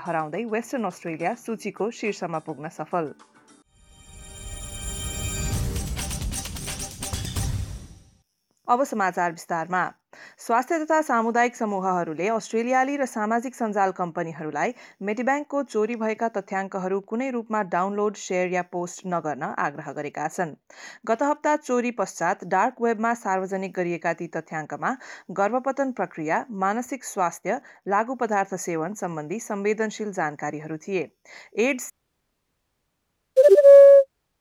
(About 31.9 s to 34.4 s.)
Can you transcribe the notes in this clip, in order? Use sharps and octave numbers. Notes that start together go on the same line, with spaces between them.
C5
D5
G4
D5
C#5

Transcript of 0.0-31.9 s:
हराउँदै वेस्टर्न अस्ट्रेलिया सूचीको शीर्षमा पुग्न सफल। अब समाचार विस्तारमा। स्वास्थ्य तथा सामुदायिक समूहहरूले अस्ट्रेलियाली र सामाजिक सञ्जाल कम्पनीहरूलाई मेडिब्याङ्कको चोरी भएका तथ्याङ्कहरू कुनै रूपमा डाउनलोड सेयर या पोस्ट नगर्न आग्रह गरेका छन्। गत हप्ता चोरी पश्चात डार्क वेबमा सार्वजनिक गरिएका ती तथ्याङ्कमा गर्भपतन प्रक्रिया मानसिक स्वास्थ्य लागू पदार्थ सेवन सम्बन्धी संवेदनशील जानकारीहरू थिए। एड्स